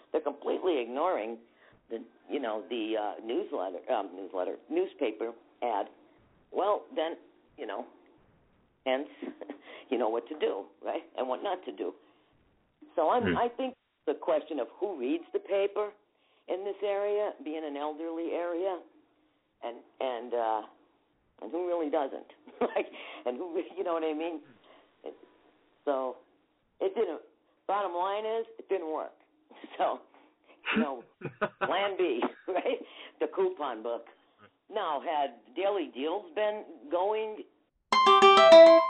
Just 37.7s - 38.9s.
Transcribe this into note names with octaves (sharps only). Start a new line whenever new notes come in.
C6
G4
G4
E5
E4
C6